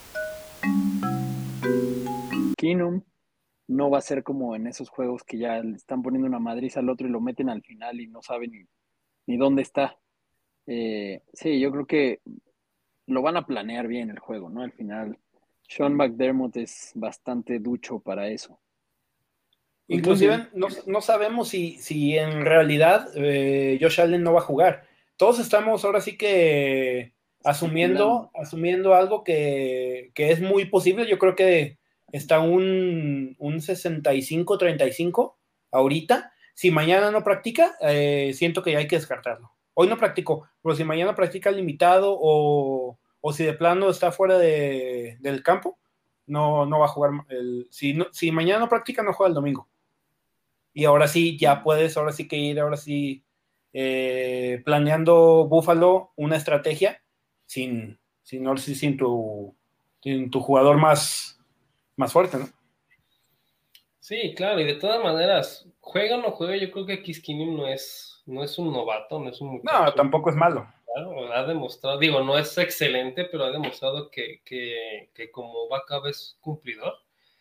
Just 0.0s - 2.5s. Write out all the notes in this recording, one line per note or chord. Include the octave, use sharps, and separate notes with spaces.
D#5 F#6
G3 G#3 C#4
C3 E4 F#5 E6 G#6
B3 C4 F#4 G4 B4
G#5
G3 C4 C#4 D#4